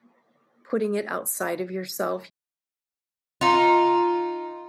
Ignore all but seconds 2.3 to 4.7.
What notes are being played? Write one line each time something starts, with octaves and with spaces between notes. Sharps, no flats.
D#4 F4